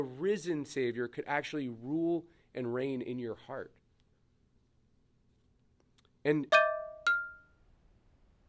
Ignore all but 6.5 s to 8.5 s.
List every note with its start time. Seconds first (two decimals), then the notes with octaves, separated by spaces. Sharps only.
6.52 D#5 E5 D6 G6 A6 D#7
7.07 F6